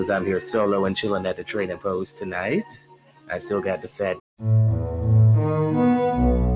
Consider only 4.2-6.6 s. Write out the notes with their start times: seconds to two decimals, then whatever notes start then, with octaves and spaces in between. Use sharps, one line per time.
4.39 A2
4.70 E2
5.00 A2
5.37 D#3
5.74 B3
6.17 B1